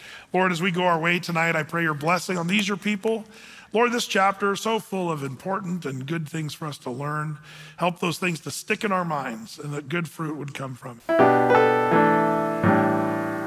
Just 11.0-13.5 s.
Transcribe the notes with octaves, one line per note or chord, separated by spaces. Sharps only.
E4
B2 B3 D4 G4
B4
A4
E3 A3 D4
A2 E3 G3 D4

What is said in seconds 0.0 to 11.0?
Lord, as we go our way tonight, I pray your blessing on these, your people. Lord, this chapter is so full of important and good things for us to learn. Help those things to stick in our minds and that good fruit would come from